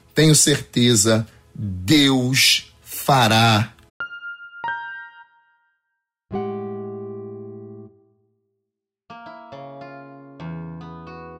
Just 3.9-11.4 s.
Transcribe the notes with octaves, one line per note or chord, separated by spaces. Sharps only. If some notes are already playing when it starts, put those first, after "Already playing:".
F6
A#5 G6
A2 G#3 G4 F#5
A#3
E4
C#3
F4
E2
B3
F#4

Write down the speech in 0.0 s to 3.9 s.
Tenho certeza, Deus fará